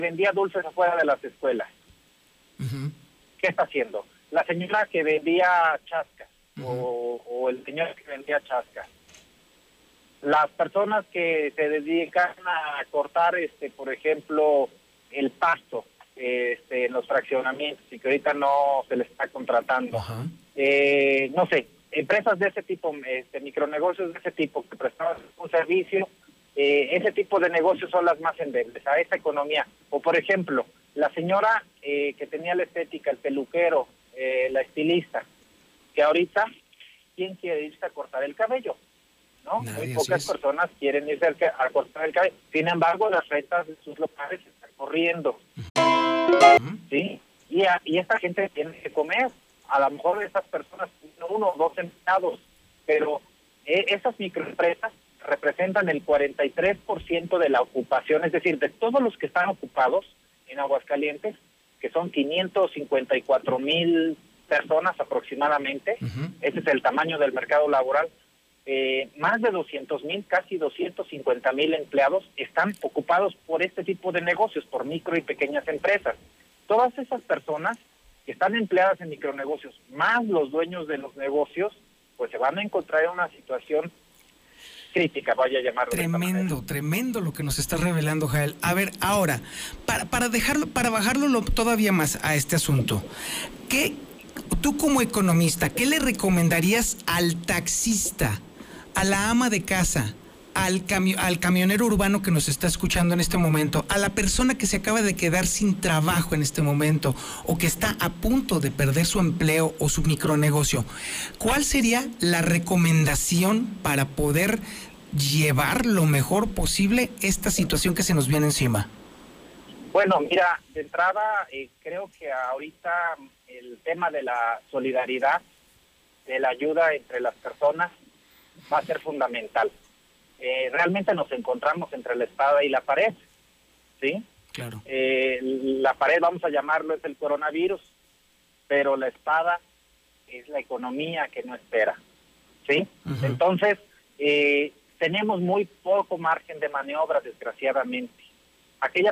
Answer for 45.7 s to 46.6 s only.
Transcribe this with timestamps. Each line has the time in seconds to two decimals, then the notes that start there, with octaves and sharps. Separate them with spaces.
45.76 C4 E4
46.28 F4 C#5
46.41 G#4 F5 G#5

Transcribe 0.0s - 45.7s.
vendía dulces afuera de las escuelas, ¿qué está haciendo? La señora que vendía chascas o, o el señor que vendía chascas. Las personas que se dedican a cortar, este, por ejemplo, el pasto este, en los fraccionamientos y que ahorita no se les está contratando. Eh, no sé, empresas de ese tipo, este, micronegocios de ese tipo que prestaban un servicio, eh, ese tipo de negocios son las más endebles a esa economía. O por ejemplo, la señora eh, que tenía la estética, el peluquero, eh, la estilista, que ahorita, ¿quién quiere irse a cortar el cabello? ¿No? Nadie, Muy pocas personas quieren irse a cortar el cabello. Sin embargo, las rentas de sus locales están corriendo.